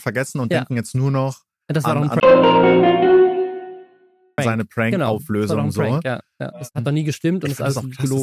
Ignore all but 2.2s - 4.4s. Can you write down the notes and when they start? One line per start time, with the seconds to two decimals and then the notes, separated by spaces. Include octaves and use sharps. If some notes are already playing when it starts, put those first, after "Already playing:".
2.23 A#2 F3 C4 D#4 C5
2.43 A#4
2.63 F#4
2.83 F4
3.02 F#4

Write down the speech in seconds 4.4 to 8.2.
an seine Prank-Auflösung genau, Prank, so. Ja, ja. Das hat doch nie gestimmt und ich ist alles auch krass, gelogen.